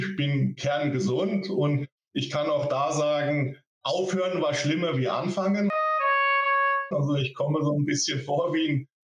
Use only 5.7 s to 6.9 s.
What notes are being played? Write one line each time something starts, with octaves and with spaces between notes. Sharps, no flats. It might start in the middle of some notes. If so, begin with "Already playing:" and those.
Already playing: D#5
C#5
C#5